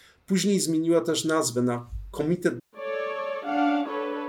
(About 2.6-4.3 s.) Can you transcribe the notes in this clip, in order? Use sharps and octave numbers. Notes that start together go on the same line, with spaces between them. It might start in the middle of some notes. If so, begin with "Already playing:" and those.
A4 C#5 D5
C#4 D4 F5 F#5
D4 A4 B4 C#5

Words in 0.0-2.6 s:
Później zmieniła też nazwę na Komitet